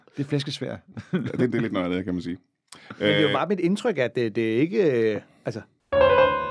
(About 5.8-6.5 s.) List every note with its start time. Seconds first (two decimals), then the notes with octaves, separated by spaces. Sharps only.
5.92 D2 C#5
6.01 C5
6.09 B4
6.18 C5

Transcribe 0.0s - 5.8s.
Det er flæskesvær. Det, det er lidt noget af det, kan man sige. Men det er jo Øh, bare mit indtryk, at det, det er ikke... Øh, altså,